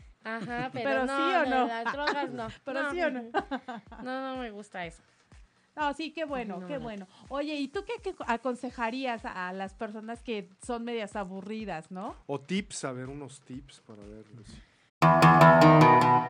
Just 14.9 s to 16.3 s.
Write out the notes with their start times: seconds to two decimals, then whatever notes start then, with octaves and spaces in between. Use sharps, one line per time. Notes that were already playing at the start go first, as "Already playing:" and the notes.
15.02 E2
15.22 E2
15.41 E2
15.61 D#3
15.81 B2
16.01 B2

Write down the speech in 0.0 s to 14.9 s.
Ajá, pero, Pero no, sí o no. las drogas no. Pero sí o no. No, no me gusta eso. No, sí, qué bueno, No, qué no. bueno. Oye, ¿y tú qué, qué aconsejarías a, las personas que son medias aburridas, no? O tips, a ver, unos tips para ver, Lucy.